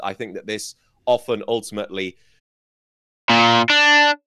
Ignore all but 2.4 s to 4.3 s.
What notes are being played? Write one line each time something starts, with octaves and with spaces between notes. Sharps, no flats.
A#2
D4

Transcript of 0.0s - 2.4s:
I think that this often ultimately